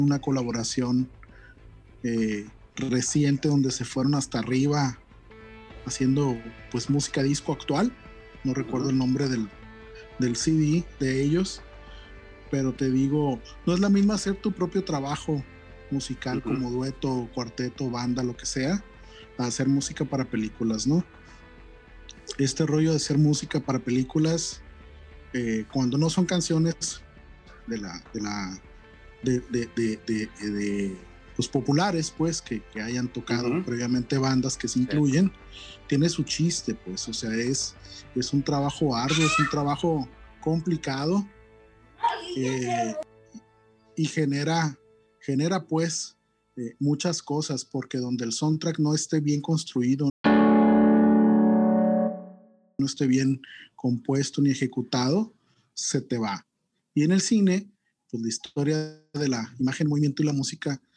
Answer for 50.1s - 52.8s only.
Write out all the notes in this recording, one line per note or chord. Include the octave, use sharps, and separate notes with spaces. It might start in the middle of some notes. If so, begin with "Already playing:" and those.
F#3 A3 D4 G#4